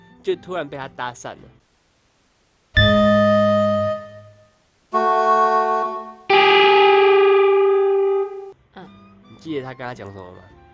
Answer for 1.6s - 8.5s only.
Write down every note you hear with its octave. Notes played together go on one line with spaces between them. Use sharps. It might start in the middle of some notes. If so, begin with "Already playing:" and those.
G#2 D#5 A6
A3 F#4
G4 G#4